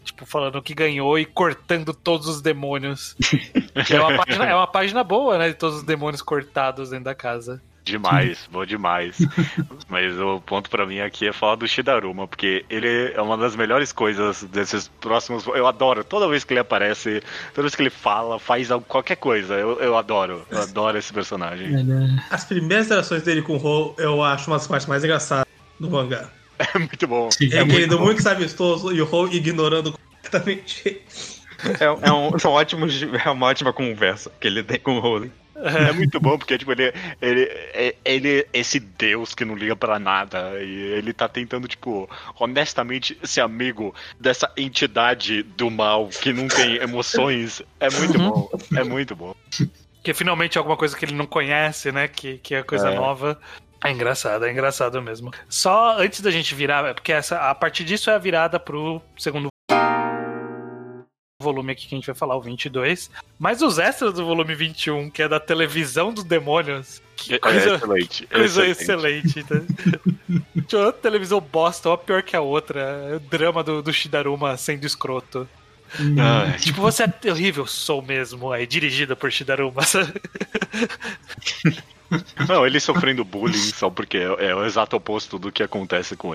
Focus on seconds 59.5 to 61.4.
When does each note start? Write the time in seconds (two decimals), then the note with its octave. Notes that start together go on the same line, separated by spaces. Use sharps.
59.69 B2 A#3 D#4 G4 A#4 F5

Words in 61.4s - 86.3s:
volume aqui que a gente vai falar, o 22. Mas os extras do volume 21, que é da televisão dos demônios. Que é, coisa, é excelente. Coisa excelente. excelente tá? televisão bosta, uma pior que a outra. É o drama do, do Shidaruma sendo escroto. Hum. Tipo, você é horrível, sou mesmo. Aí, dirigida por Shidaruma. Não, ele sofrendo bullying só porque é, é, o exato oposto do que acontece com